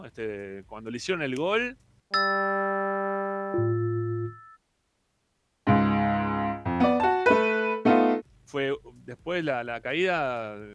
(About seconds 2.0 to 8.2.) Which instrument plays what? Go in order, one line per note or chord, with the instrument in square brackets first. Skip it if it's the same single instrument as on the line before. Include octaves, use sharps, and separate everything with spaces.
[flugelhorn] G3 [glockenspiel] E6 A6
[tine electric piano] A2 F4
[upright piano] C#2 G#2
F2
B3 D5
F#4 A5
A3 B4
A3 B3 D#4 F4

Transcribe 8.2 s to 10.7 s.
fue después la, caída,